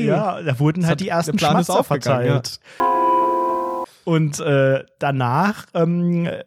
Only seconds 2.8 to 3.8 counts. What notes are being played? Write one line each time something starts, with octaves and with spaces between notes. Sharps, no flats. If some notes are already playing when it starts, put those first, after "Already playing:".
Already playing: B3 C4 F4 G#4
E4
A3
A3